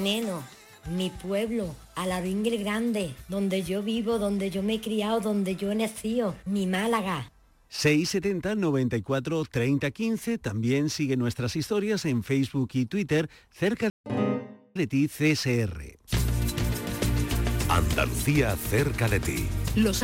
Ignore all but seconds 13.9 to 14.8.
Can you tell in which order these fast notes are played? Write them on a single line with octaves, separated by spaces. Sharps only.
D4 C3 B3 G#3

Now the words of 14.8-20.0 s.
de ti CSR. Andalucía cerca de ti. Los